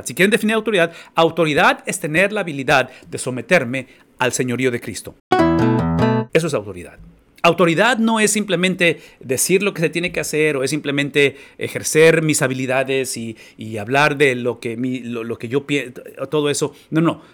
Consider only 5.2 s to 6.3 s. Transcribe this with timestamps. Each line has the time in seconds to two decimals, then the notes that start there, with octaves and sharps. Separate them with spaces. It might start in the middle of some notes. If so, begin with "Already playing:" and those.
5.32 F#4
5.39 E2 E4
5.59 B2 A3
5.79 E2
5.99 B2 A3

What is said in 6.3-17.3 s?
Eso es autoridad. Autoridad no es simplemente decir lo que se tiene que hacer o es simplemente ejercer mis habilidades y, hablar de lo que, lo, que yo pienso, todo eso. No, no.